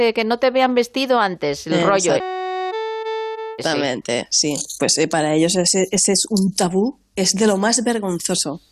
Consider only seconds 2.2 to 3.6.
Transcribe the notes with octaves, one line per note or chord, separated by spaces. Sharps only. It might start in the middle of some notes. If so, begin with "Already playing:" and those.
Already playing: F#4
A4
A4
A4